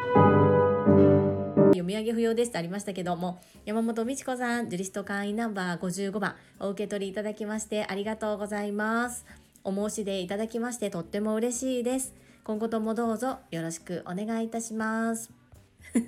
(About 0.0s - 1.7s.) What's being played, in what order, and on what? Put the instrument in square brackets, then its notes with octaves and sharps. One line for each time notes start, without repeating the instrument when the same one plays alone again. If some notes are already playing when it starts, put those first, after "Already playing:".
Already playing: [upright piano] B4
[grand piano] G2 D3 G#3 [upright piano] G#4
[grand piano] G2 D3 G3 D4
[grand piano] D3 G3 D4 [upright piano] D#4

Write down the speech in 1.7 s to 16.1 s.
読み上げ不要ですってありましたけども、山本美智子さん、ジュリスト会員ナンバー55番お受け取りいただきましてありがとうございます。お申し出いただきましてとっても嬉しいです。今後ともどうぞよろしくお願いいたします。